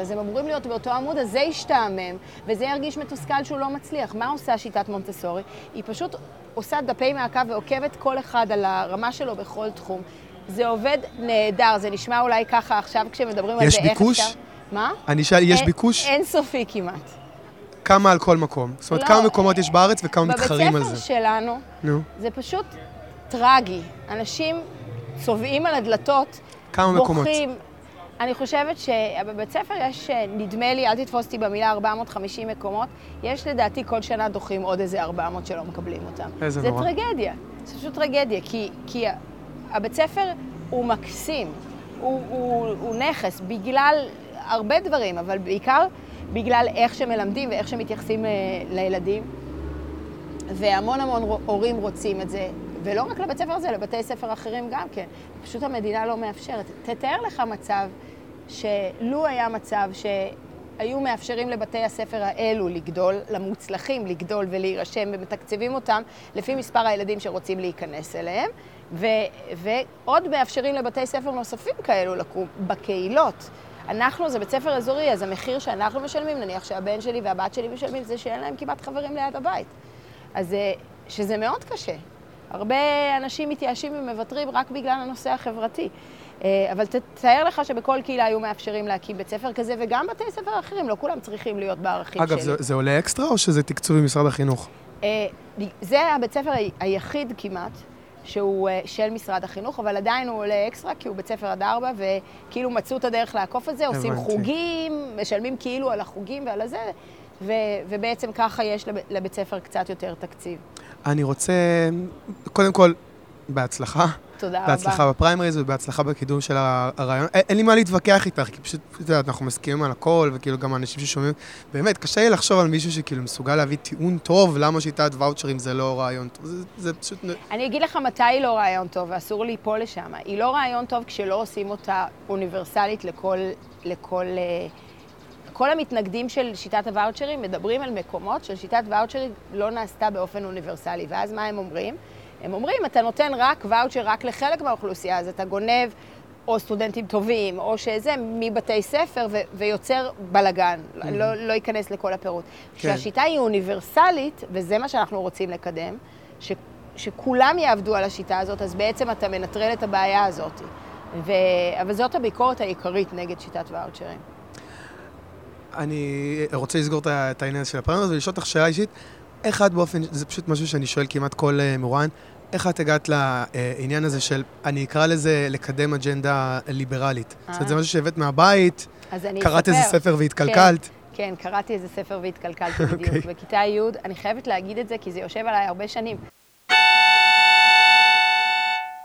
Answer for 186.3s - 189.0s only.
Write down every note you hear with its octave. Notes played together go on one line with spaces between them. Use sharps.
F#5 A5